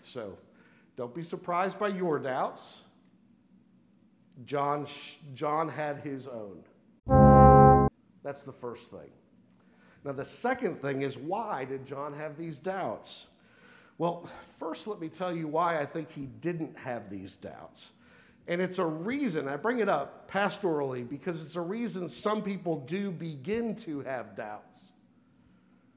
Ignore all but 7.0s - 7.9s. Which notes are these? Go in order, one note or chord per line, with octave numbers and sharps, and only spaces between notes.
C#2 C4